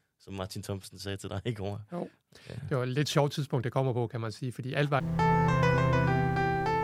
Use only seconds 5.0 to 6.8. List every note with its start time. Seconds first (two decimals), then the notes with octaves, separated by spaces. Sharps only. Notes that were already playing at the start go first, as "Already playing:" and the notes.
Already playing: E2 C3 E3
5.19 A4
5.48 C5
5.63 B4
5.78 C5
5.93 B4
6.07 G4
6.36 G4
6.66 A4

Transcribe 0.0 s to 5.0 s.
som Martin Thomsen sagde til dig i går? Jo. Ja. Det var et lidt sjovt tidspunkt, det kommer på, kan man sige, fordi alt var